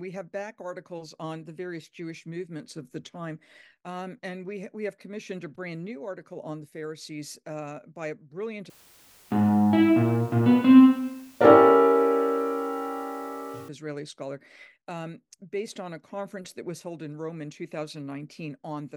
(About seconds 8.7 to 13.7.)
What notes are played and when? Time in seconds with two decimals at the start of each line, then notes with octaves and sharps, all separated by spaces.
9.32 G#2
9.73 E4
9.96 A#2
10.32 A#2
10.46 B3
10.64 C4
11.41 C#4 E4 G4 A4 A#4 D5